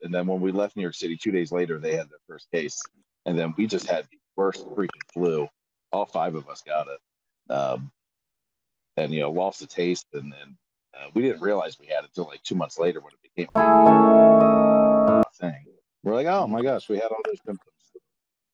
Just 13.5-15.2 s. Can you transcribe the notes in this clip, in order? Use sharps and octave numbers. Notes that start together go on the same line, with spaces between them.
A3 E4 G#4
D#3 A3 C#4 E5
D#5
A2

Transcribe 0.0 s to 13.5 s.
And then when we left New York City, two days later, they had their first case, and then we just had the worst freaking flu. All five of us got it, um, and you know lost the taste, and then uh, we didn't realize we had it until like two months later when it became